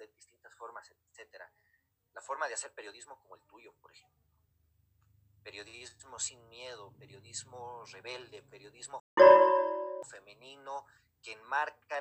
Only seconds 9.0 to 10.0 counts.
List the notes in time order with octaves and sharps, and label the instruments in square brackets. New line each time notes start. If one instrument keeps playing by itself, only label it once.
[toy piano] E4 F#4 C#5 D5 B5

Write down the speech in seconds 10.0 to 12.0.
femenino que enmarca